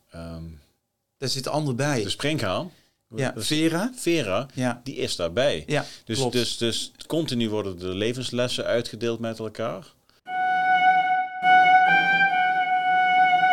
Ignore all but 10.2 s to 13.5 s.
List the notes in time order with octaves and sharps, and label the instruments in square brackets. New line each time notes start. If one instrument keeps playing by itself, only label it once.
[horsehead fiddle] F#5
F#5
G5
F#5
F#5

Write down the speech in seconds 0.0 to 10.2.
Um, Daar zit de ander bij. De springhaan. Ja, Vera. Vera, ja. die is daarbij. Ja, dus, klopt. dus, dus continu worden de levenslessen uitgedeeld met elkaar.